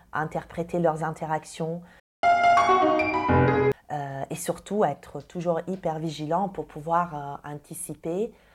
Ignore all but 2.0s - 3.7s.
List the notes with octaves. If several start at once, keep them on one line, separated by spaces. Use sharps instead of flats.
F5
F5
C#6
F#4
D#4
D7
B5
F1
G#4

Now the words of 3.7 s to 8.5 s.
euh, et surtout être toujours hyper vigilant pour pouvoir euh, anticiper,